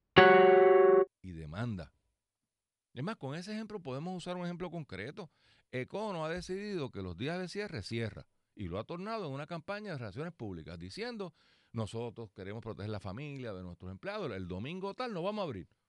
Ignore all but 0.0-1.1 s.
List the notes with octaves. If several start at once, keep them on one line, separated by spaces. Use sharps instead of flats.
F#4 G4 C#5 F#5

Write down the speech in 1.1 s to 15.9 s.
demanda. Es más, con ese ejemplo podemos usar un ejemplo concreto. Econo ha decidido que los días de cierre cierra y lo ha tornado en una campaña de relaciones públicas diciendo nosotros queremos proteger la familia de nuestros empleados, el domingo tal no vamos a abrir.